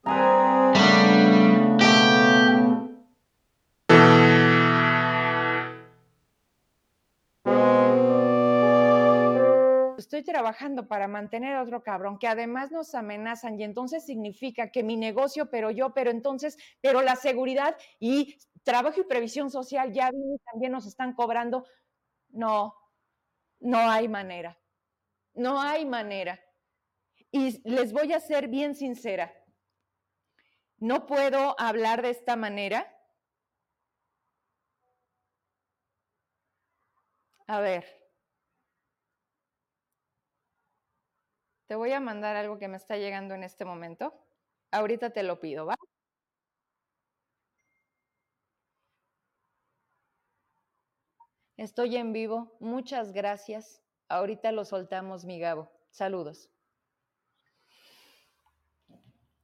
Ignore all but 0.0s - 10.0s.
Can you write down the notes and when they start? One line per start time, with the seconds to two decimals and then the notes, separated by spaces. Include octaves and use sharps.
0.06 G3 C4 G#4 B4 G#5 A#5
0.75 C#3 G3 A3 B3 D4
1.81 B2 A3 G4
2.48 C#3
3.89 B2 E3 A4
7.46 B2 G#3 C4
8.10 D5
8.62 G#4
9.35 C4